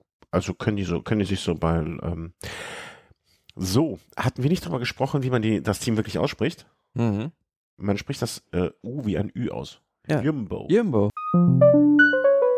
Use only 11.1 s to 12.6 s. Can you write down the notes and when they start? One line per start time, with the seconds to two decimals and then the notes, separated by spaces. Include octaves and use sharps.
11.17 D#6
11.34 F3
11.48 C3
11.61 D5
11.74 D4
11.99 F#6
12.13 C5
12.24 C#5
12.42 B4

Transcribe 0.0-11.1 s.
also können die so, können die sich so bei, ähm, so, hatten wir nicht darüber gesprochen, wie man die, das Team wirklich ausspricht? Mhm. Man spricht das äh, U wie ein Ü aus. Ja. Jumbo. Jumbo.